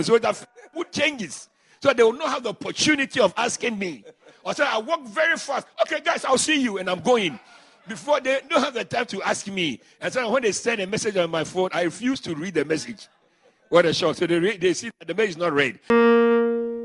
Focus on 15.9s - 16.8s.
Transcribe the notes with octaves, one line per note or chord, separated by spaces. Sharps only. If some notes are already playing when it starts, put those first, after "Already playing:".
Already playing: A#3